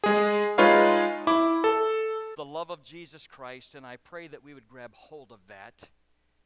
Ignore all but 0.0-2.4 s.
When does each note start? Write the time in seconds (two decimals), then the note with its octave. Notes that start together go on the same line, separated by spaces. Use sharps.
0.04 G#3 G#4
0.58 G#3 D#4 F4 B4 C#5 F5
1.27 E4 D6
1.64 A4